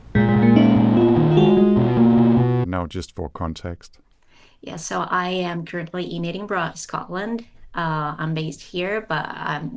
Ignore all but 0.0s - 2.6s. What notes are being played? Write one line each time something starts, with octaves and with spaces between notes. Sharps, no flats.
A#2 G#3
G#3
A#2
A#3
C#4 D#4
A#2
B3 F4
D#3
F4
G#3 F#4
G#3
B2
A#3
B2
B2